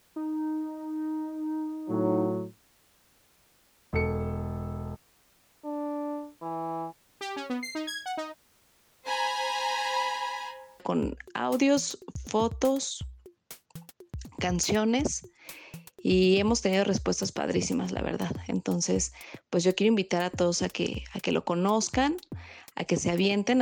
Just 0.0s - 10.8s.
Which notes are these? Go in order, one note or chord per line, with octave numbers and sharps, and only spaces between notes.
D#4
A2 F#3
E1 A4 C#7
D4
E3
G4
C#4
B3
C7
D#4
G#6
F#5
D#4
C5 G#5 A#5 B5